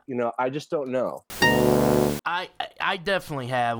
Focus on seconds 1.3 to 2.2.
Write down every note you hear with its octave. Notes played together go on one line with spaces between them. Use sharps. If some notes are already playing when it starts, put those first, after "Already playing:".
D2 B2 A#5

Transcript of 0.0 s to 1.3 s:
You know, I just don't know.